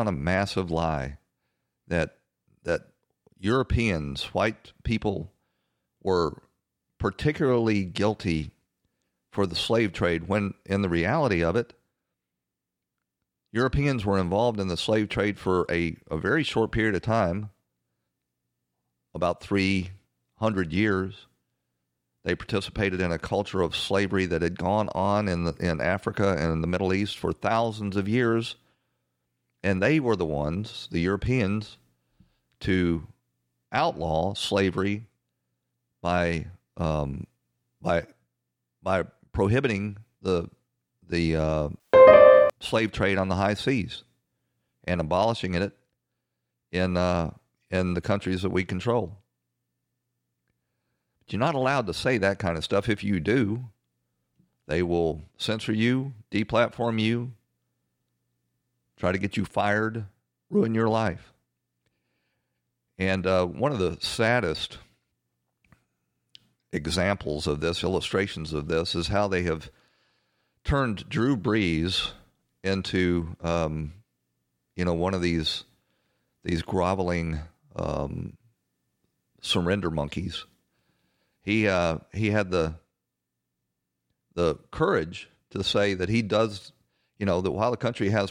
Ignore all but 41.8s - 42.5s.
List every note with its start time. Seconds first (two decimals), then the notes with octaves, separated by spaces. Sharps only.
41.93 C5
42.07 D#5
42.13 D5